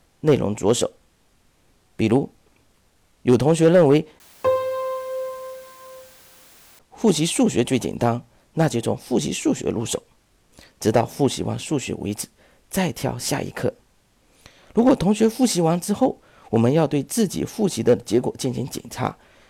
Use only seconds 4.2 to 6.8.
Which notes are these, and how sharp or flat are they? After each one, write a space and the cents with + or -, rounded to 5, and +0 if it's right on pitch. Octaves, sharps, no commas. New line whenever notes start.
C5 -10